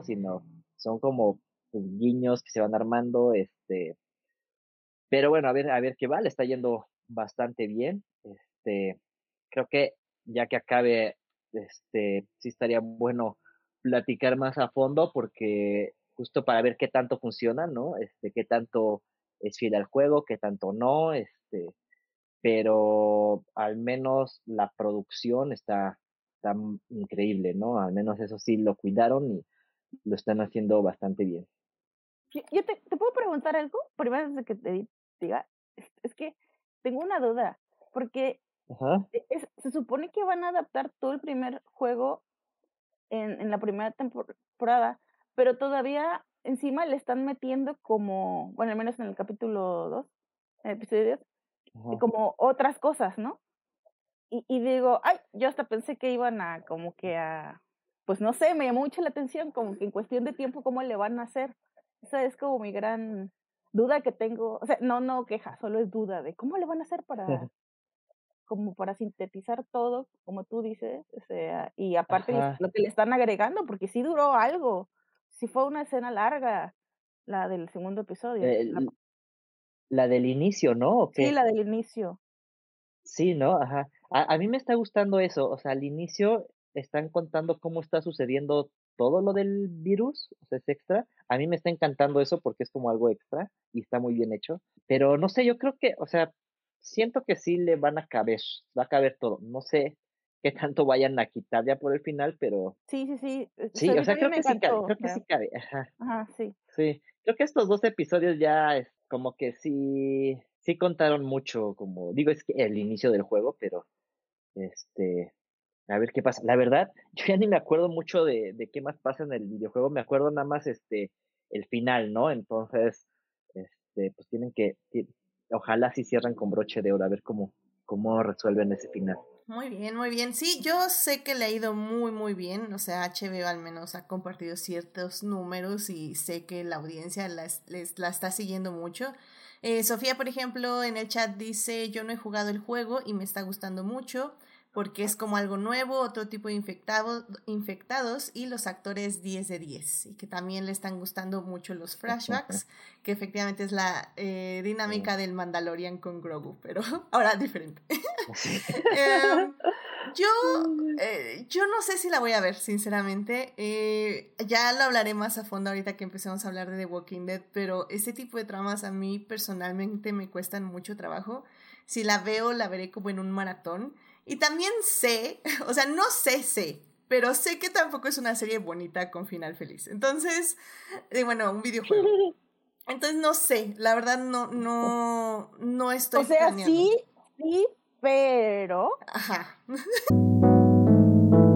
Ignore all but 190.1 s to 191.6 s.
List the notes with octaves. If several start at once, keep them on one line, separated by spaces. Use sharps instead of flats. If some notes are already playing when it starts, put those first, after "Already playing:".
Already playing: G#2 F#3 B3
G#2 F#3 B3
G#2 E3 A3
E3 A3